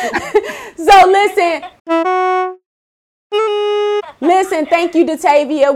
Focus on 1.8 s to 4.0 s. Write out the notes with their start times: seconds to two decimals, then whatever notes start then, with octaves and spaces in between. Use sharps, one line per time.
1.89 E4
2.04 F#4
3.33 G#4
3.39 A4
3.47 G#4